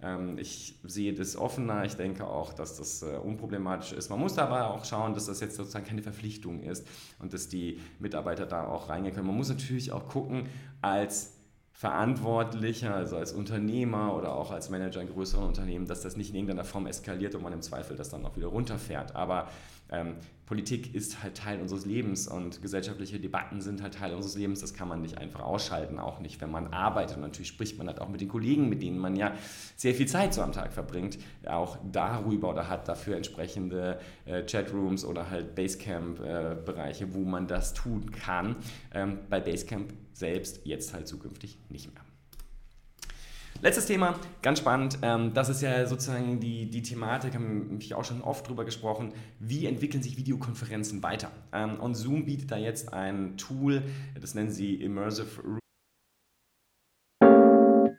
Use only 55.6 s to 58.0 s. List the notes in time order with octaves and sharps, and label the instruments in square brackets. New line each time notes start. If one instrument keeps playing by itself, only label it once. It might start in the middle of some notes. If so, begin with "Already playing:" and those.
[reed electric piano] A3 A#3 C#4 G4 C#5 F5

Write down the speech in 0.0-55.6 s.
Ich sehe das offener. Ich denke auch, dass das äh, unproblematisch ist. Man muss dabei auch schauen, dass das jetzt sozusagen keine Verpflichtung ist und dass die Mitarbeiter da auch reingehen können. Man muss natürlich auch gucken, als Verantwortlicher, also als Unternehmer oder auch als Manager in größeren Unternehmen, dass das nicht in irgendeiner Form eskaliert und man im Zweifel das dann auch wieder runterfährt. Aber ähm, Politik ist halt Teil unseres Lebens und gesellschaftliche Debatten sind halt Teil unseres Lebens. Das kann man nicht einfach ausschalten, auch nicht, wenn man arbeitet. Und natürlich spricht man halt auch mit den Kollegen, mit denen man ja sehr viel Zeit so am Tag verbringt, auch darüber oder hat dafür entsprechende äh, Chatrooms oder halt Basecamp-Bereiche, äh, wo man das tun kann. Ähm, bei Basecamp selbst jetzt halt zukünftig nicht mehr. Letztes Thema, ganz spannend. Ähm, das ist ja sozusagen die, die Thematik, haben wir auch schon oft drüber gesprochen. Wie entwickeln sich Videokonferenzen weiter? Ähm, und Zoom bietet da jetzt ein Tool, das nennen sie Immersive